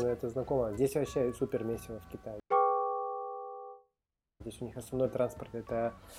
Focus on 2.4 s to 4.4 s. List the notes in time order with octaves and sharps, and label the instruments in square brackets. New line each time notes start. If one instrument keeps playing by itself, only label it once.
[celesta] G#4 B4 G5 C#6 D6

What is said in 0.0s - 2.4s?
ну это знакомо. Здесь вообще супер месиво в Китае.